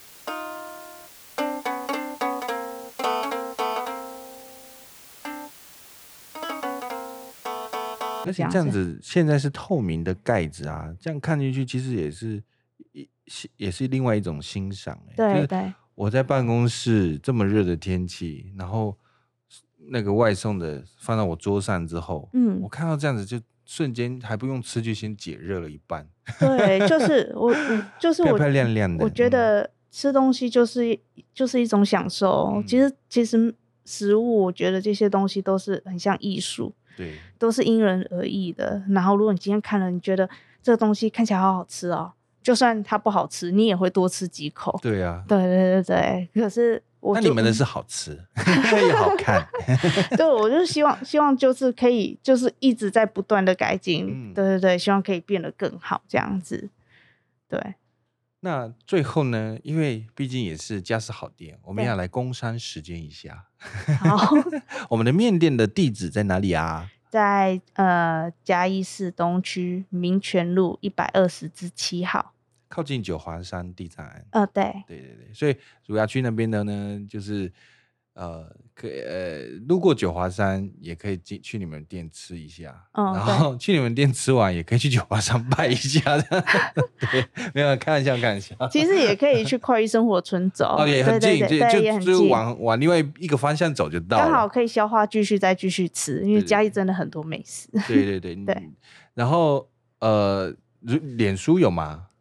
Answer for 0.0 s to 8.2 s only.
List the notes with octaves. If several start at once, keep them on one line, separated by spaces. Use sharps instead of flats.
D#4 F4
C4 D4
B3 C#4
C#4
C4 D4
B3 C#4
B3
A#3 C4
C4
A3 B3
C#4
A#3 C4
A3 B3
B3
A#3 C4
C4 D4
D#4
E4
C#4 D#4
B3 C#4
B3
A#3 C4
A3 B3
A3 B3
A3 B3